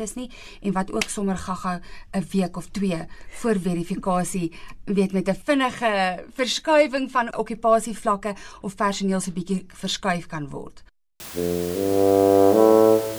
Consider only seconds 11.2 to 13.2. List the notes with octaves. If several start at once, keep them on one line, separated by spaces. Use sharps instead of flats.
F2
G2
A2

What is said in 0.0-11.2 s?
is nie en wat ook sommer gaga 'n week of 2 voor verifikasie weet met 'n vinnige verskuiwing van okupasievlakke of personeel se bietjie verskuif kan word.